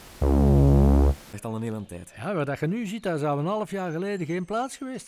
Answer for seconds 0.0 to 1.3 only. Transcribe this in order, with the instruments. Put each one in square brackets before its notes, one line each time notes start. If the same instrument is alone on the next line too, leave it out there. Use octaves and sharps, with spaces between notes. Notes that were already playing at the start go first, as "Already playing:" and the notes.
[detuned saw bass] C#2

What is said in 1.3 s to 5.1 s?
echt al een hele tijd. ja, wat dat je nu ziet, daar zou een half jaar geleden geen plaats geweest